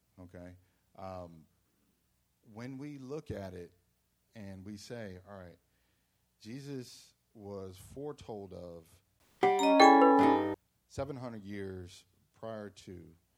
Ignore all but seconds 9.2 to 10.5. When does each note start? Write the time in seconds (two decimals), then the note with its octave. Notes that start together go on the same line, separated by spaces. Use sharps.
9.43 G3 G4 F#5
9.59 C#4 D#5 A#5
9.80 E4 G#4 A4 D5 G5 G#5 B5
10.01 B4
10.19 G2 D4 D#4